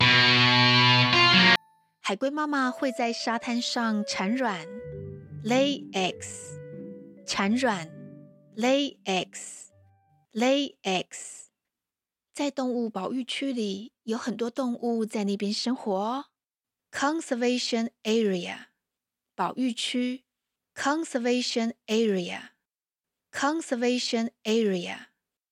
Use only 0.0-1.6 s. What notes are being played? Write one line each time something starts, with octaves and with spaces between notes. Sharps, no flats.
B2
F4
F#3 A#3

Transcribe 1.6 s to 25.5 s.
海龟妈妈会在沙滩上产卵，lay eggs，产卵，lay eggs，lay eggs。在动物保育区里，有很多动物在那边生活哦。Conservation area，保育区。Conservation area，Conservation area。